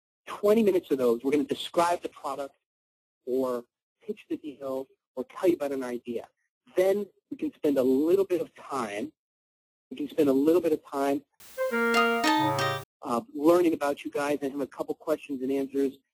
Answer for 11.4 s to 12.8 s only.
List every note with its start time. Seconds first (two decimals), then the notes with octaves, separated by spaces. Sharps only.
11.58 C5
11.71 A#3 A#4
11.94 F5 D#6
12.24 D#4 D#5 A5
12.39 A2 C#3
12.59 G4 D#5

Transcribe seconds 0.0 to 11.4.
20 minutes of those, we're going to describe the product or pitch the deal or tell you about an idea. Then we can spend a little bit of time. We can spend a little bit of time